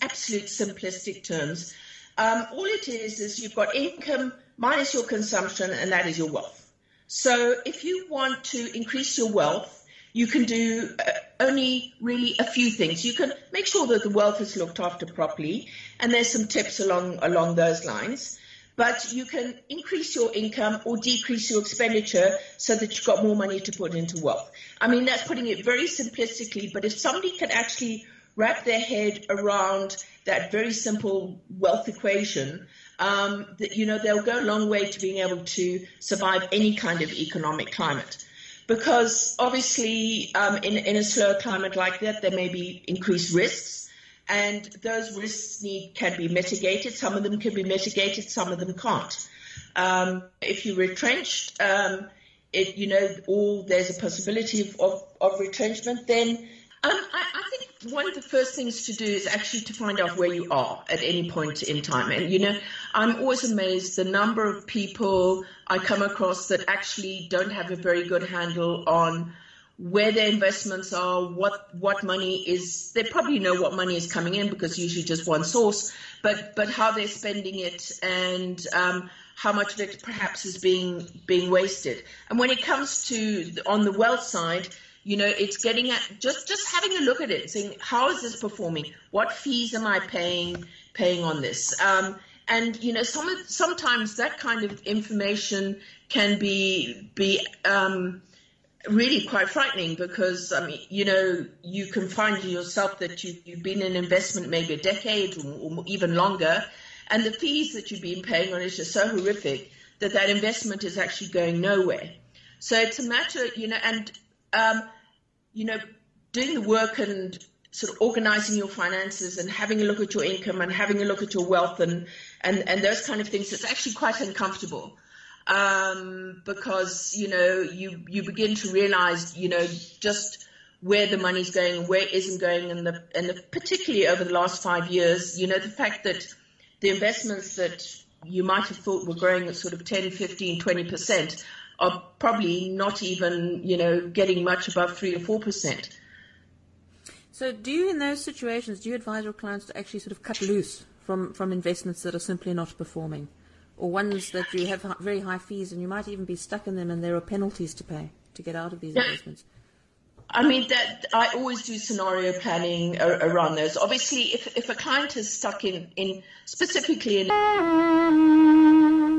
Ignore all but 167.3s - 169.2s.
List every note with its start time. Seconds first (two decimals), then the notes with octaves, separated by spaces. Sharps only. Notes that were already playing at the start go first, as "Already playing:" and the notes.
Already playing: G#4
167.61 E4
168.09 D#4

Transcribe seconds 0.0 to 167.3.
absolute simplistic terms, um, all it is is you've got income minus your consumption, and that is your wealth. So if you want to increase your wealth, you can do uh, only really a few things. You can make sure that the wealth is looked after properly, and there's some tips along along those lines. But you can increase your income or decrease your expenditure so that you've got more money to put into wealth. I mean, that's putting it very simplistically, but if somebody can actually wrap their head around that very simple wealth equation, um, that, you know, they'll go a long way to being able to survive any kind of economic climate because obviously um, in, in a slower climate like that, there may be increased risks, and those risks need can be mitigated. Some of them can be mitigated, some of them can't. Um, if you're retrenched, um, it, you know, or there's a possibility of, of, of retrenchment, then um, I, I, one of the first things to do is actually to find out where you are at any point in time. And you know, I'm always amazed the number of people I come across that actually don't have a very good handle on where their investments are, what what money is. They probably know what money is coming in because usually just one source, but but how they're spending it and um, how much of it perhaps is being being wasted. And when it comes to on the wealth side, you know, it's getting at just just having a look at it, saying how is this performing? What fees am I paying paying on this? Um, and you know, some sometimes that kind of information can be be um, really quite frightening because I mean, you know, you can find yourself that you, you've been in investment maybe a decade or, or even longer, and the fees that you've been paying on is just so horrific that that investment is actually going nowhere. So it's a matter, you know, and um, you know, doing the work and sort of organizing your finances and having a look at your income and having a look at your wealth and and, and those kind of things. It's actually quite uncomfortable um, because you know you you begin to realize you know just where the money's going and where it isn't going, and the and the, particularly over the last five years, you know the fact that the investments that you might have thought were growing at sort of 10, 15, 20 percent are probably not even, you know, getting much above three or four percent. So, do you, in those situations, do you advise your clients to actually sort of cut loose from, from investments that are simply not performing, or ones that you have very high fees and you might even be stuck in them and there are penalties to pay to get out of these investments? I mean that I always do scenario planning around those. Obviously, if, if a client is stuck in, in specifically in